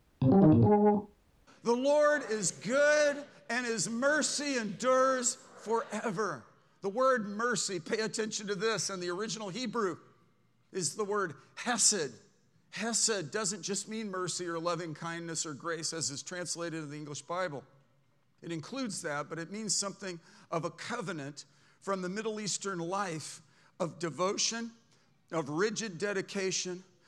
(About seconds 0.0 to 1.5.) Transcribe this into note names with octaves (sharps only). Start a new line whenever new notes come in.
C3
G3
D#3
A#2
G#3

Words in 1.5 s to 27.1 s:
The Lord is good and his mercy endures forever. The word mercy, pay attention to this, in the original Hebrew is the word hesed. Hesed doesn't just mean mercy or loving kindness or grace as is translated in the English Bible. It includes that, but it means something of a covenant from the Middle Eastern life of devotion, of rigid dedication,